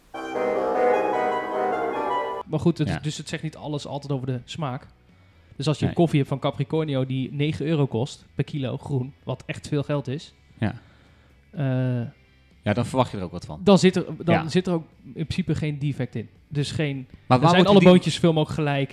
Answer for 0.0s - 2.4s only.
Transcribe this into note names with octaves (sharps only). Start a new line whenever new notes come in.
C2 G5
C3 D#3 G#3 B3
C2
C3 D#3 G#3 B3
C2 G#5
C3 D#3 G#3 B3 B5
C2 B5
C3 D#3 G#3 B3 D#5
C2 F5
B2 G3 D4 G#5
C2 B5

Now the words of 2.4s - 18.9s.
maar goed, het, dus het zegt niet alles altijd over de smaak. Dus als je Nee. een koffie hebt van Capricornio die 9 euro kost per kilo groen, wat echt veel geld is, Ja. eh, ja, dan verwacht je er ook wat van. dan, zit er, dan Ja. zit er ook in principe geen defect in. Dus geen, Maar waar zijn alle boontjes zoveel mogelijk gelijk.